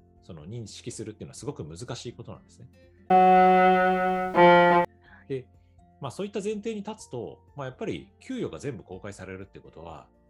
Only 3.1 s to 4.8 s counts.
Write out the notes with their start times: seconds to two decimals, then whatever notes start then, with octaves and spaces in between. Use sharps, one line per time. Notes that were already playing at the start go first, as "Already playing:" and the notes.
Already playing: F#3
4.35 F3